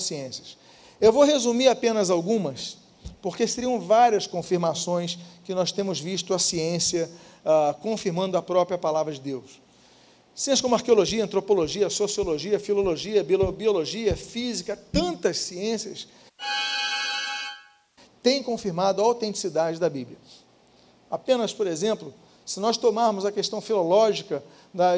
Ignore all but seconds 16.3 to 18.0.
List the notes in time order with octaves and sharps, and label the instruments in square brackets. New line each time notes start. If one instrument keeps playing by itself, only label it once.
[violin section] G#5 C#6 E6 F#6 G6